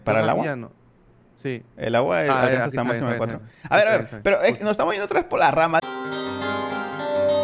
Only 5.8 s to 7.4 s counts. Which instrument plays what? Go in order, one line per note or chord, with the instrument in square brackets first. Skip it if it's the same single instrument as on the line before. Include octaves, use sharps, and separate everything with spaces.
[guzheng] C4 G4 A#4
D#3
D#4 G4
G2
F4 G#4
G#3
C4 G4 A#4
D#3
D4
G2
D#4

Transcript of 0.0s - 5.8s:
para el agua. no. Sí. El agua es- Ah, alcanza hasta máximo de bien, 4. está bien, A ver, a ver, pero nos estamos yendo otra vez por la rama,